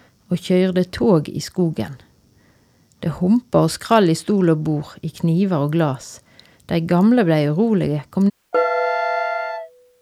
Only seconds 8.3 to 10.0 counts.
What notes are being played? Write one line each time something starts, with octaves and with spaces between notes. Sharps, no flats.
B4 E5 F5 A5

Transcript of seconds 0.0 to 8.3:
og kjørte tog i skogen. Det humpa og skrall i stol og bord, i kniver og glas. De gamle blei urolige, kom